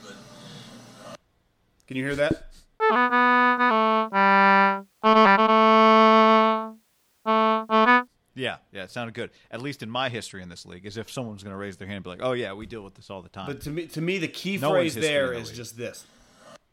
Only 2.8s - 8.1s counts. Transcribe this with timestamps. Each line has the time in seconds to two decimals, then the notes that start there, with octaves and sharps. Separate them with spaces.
2.81 A4
2.91 A3
2.96 B3
3.11 B3
3.59 B3
3.71 A3
4.14 G3
5.04 A3
5.15 A3
5.26 G3
5.38 A3
5.48 A3
7.27 A3
7.71 A3
7.86 B3